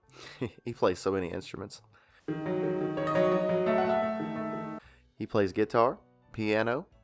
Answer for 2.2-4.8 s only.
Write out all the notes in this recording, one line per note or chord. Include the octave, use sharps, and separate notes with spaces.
D#3
F#3
D#3
D#3
D#3 C#5
D#5
F#3 C#5
F#3 D#5
F#3
A3 E5
F#5
A3
E5
A3
D#3
A3
D#3